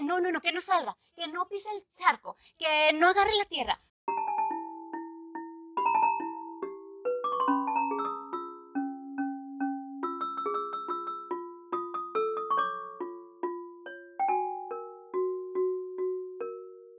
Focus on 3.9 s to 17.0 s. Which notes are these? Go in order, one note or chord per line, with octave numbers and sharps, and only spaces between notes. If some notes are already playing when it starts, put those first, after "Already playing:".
G4 A#5
A5
G#5
A5
E4
E4
E4
G4 B5
A#5
A5
A#5
E4
G4
B4
D6
C#6
C6
C#4 B5
A5
A#5
G#4
E6
D#6
F4 E6
C#4
C#4
C#4
F4 E6
E6
E6
G#4
E6
E6
F4 E6
E6
F4
F4 D#6
D#6
A4 E6
D#6
C#6
C#5 D6
F4
F4
C#5
G5
F#4 G#5
A#4
F#4
F#4
F#4
A#4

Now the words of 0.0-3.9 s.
no, no, no, que no salga, que no pise el charco, que no agarre la tierra